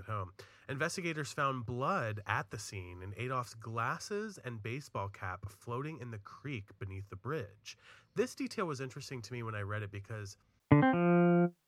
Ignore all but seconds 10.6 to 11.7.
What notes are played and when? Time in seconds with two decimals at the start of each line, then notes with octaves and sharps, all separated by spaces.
10.72 D3
10.82 C4
10.93 F3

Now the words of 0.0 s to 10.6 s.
it home. Investigators found blood at the scene and Adolph's glasses and baseball cap floating in the creek beneath the bridge. This detail was interesting to me when I read it because